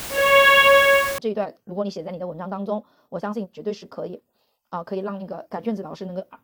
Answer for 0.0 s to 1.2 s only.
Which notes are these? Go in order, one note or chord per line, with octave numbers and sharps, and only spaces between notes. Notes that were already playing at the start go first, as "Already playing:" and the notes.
C#5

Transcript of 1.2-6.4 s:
这一段如果你写在你的文章当中，我相信绝对是可以啊，可以让那个改卷子老师能够